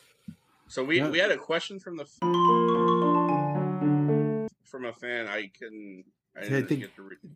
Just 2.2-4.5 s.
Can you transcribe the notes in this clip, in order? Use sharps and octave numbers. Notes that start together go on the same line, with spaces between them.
F3 B5
C6
A#3 B5
C#6
F3 C6
C#6
D4 C6
A5
D3 G#5
F#3
D3
A3